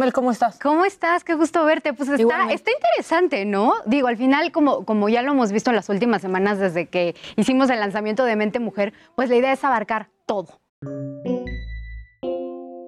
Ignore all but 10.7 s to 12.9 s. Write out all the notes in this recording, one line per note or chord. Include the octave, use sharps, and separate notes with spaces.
C#3 D5
F#3 B3 C4 B4
A1 B6
C4 F4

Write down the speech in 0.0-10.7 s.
Mel, ¿cómo estás? ¿Cómo estás? Qué gusto verte. Pues está, está interesante, ¿no? Digo, al final, como, como ya lo hemos visto en las últimas semanas desde que hicimos el lanzamiento de Mente Mujer, pues la idea es abarcar todo.